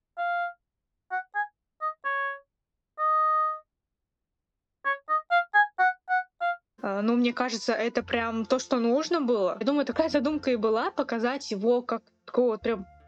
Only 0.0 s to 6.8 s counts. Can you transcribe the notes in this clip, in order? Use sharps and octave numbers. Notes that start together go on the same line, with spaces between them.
F5
F#5
G#5
D#5
C#5
D#5
C#5
D#5
F5
G#5
F#5
F#5
F5